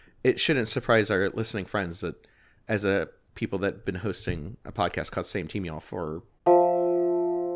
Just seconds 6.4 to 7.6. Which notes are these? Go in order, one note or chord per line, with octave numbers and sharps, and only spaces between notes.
F3 E5